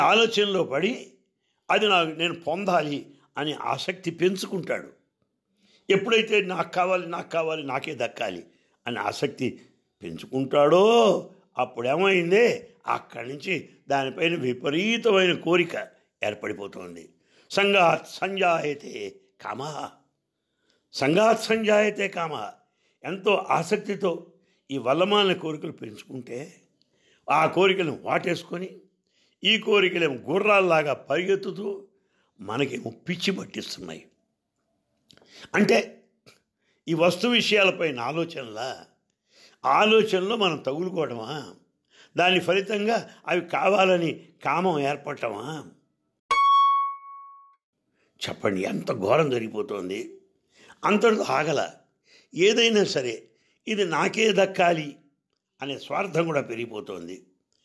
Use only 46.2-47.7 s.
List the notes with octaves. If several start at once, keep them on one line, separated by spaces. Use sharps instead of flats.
C#6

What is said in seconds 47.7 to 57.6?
చెప్పండి ఎంత ఘోరం జరిగిపోతుంది? అంతటితో ఆగల. ఏదైనా సరే ఇది నాకే దక్కాలి అనే స్వార్థం కూడా పెరిగిపోతుంది.